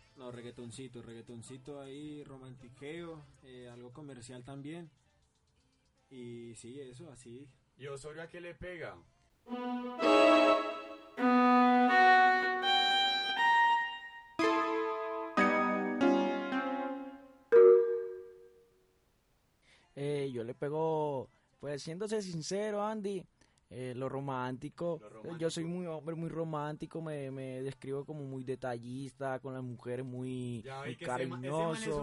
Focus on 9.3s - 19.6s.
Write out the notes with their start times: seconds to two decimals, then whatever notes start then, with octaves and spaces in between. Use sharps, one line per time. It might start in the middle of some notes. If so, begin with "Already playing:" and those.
9.48 B3
10.01 D#4 E4 G#4 C#5 E5
11.18 B3
11.90 F#4
12.64 G5
13.37 A#5
14.39 E4 A4 C6 D#6
15.37 G3 B3 D#4 D#6 G#6 C#7
16.01 C#4 F4
16.52 C4
17.52 F#4 A#4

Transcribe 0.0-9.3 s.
No, reggaetoncito, reggaetoncito ahí, romantiqueo, eh, algo comercial también. Y sí, eso, así. ¿Y Osorio a qué le pega?